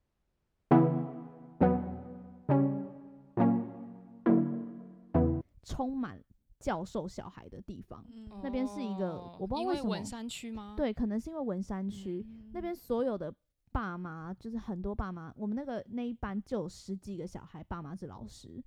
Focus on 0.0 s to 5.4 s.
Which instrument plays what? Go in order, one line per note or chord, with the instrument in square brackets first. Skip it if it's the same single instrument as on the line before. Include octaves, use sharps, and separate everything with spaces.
[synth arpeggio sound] C#3 E3 B3 E4
E2 B2 F#3 B3
C#3 G3 C#4
A#2 F#3 A#3 C#4
D3 F#3 A#3 E4
E2 C#3 E3 B3 E4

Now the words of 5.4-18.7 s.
充满教授小孩的地方。嗯那边是一个哦我不知道为什么因文山区吗？，对，可能是因为文山区、嗯那边所有的爸妈，就是很多爸妈，我们那个那一班就有十几个小孩，爸妈是老师。